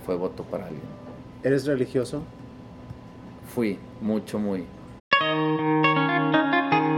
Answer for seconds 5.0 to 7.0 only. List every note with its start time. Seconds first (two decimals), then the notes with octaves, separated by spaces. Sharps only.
5.13 C#5
5.21 D#3 D#5
5.59 D#3
5.84 C#5
5.96 C#4
6.09 F4
6.34 C#4 D#4
6.53 F4
6.72 D#3 G#4